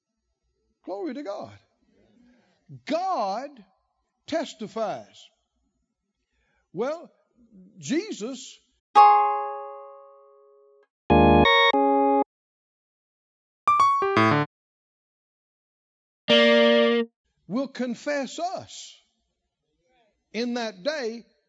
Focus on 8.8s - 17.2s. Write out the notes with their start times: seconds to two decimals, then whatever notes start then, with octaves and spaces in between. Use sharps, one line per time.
8.95 G#4 C#5 C6
11.10 D#2 G#3 A#3 D4 F4 G#5
11.45 A#4 C#5 C#6 A#6
11.73 C#4 G#4
13.68 D6
13.80 C#6
14.02 G4
14.16 A2
14.31 D3
16.30 A#3 D5